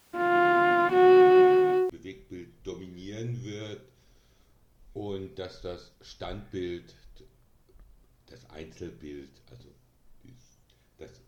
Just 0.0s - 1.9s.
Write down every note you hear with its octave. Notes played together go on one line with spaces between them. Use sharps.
F4
F#4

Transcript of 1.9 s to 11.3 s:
Bewegtbild dominieren wird und dass das Standbild, das Einzelbild, also dass